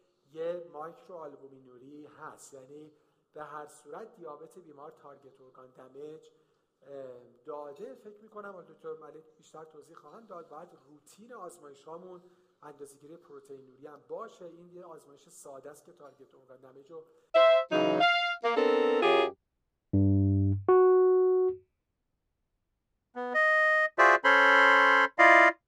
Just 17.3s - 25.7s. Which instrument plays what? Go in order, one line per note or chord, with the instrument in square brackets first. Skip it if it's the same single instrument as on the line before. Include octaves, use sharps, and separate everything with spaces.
[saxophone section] C5 E5
C#3 E3 F#3 D#4
F5
A#3
B3 C4 D4 A4 A#4
F#2 F#3 F4 G4 G#4
[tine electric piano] G2
F#4
[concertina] B3
D#5
F4 F#4 G#4 C5 D5 E5
C#4 A4 C5 C#5 B5 C6
E4 F4 D5 D#5 F5